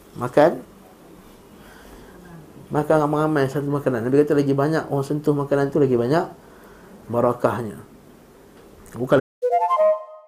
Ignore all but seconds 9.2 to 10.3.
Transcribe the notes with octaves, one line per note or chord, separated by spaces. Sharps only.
B4
F5
A5
C6
D#5